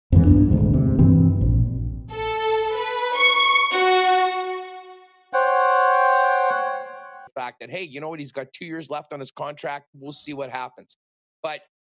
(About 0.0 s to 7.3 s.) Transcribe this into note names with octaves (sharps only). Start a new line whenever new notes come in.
F2 G#2 E3
B1 G2 B3 D4
D#1 G#1 D2 G#2
G#2 C3
G2 B2 E3 C4
A#1
A4
B4
C#6
F#4
C5 C#5 F#5 G5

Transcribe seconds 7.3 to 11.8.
fact that, hey, you know what, he's got two years left on his contract. We'll see what happens. But